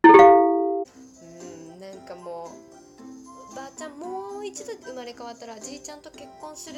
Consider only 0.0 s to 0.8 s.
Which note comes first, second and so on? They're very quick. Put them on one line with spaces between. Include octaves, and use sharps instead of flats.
E4 A4 G4 F5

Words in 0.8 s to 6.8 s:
うんなんかもうばあちゃんもう一度生まれ変わったらじいちゃんと結婚する？